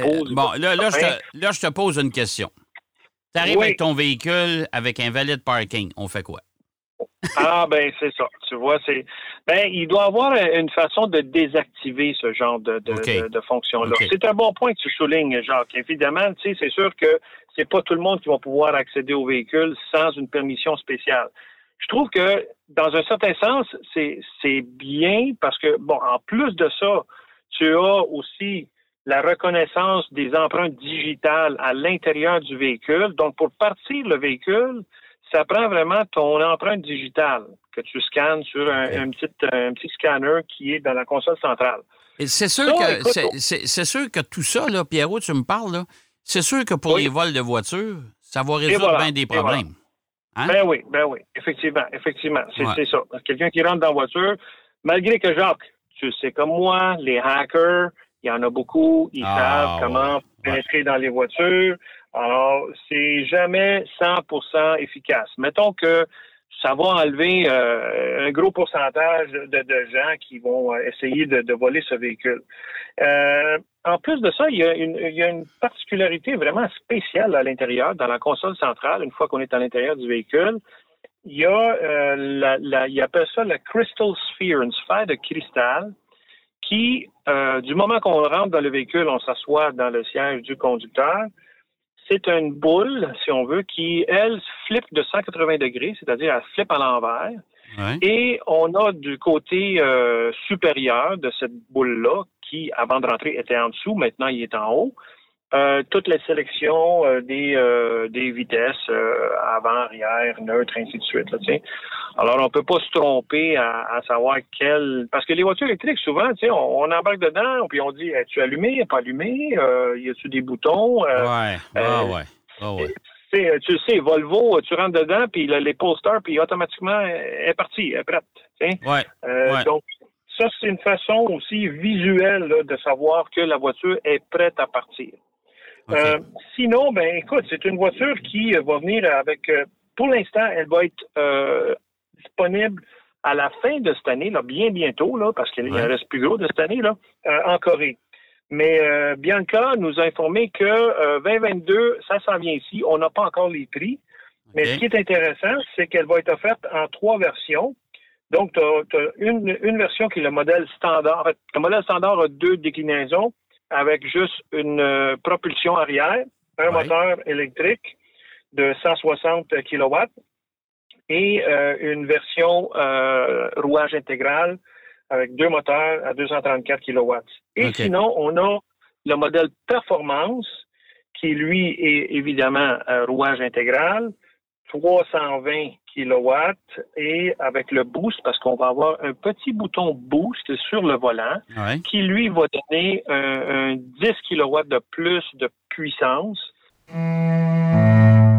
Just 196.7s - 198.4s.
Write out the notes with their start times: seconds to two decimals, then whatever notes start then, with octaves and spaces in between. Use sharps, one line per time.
196.92 E3
197.73 A2